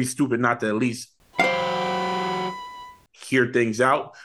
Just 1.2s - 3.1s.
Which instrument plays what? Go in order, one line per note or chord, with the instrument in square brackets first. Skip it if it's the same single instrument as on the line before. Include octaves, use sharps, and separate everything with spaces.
[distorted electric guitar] F#3 G4 [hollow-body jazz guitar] C5 F5 [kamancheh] B5